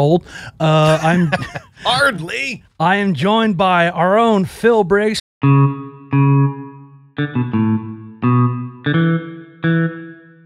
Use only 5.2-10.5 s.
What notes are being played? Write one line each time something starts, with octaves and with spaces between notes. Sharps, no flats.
C#3
C#3
D3
B2
A2
B2
D3
E3
E3